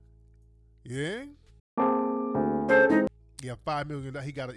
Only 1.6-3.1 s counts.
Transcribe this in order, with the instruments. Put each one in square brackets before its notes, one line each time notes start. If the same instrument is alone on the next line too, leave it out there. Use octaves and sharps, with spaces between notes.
[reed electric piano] A#3 C4 G#4 [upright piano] A5 D6
[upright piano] D2
[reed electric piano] C#4 G#4 A4 [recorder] C5
[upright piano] E3 G#3 C4 [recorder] D#4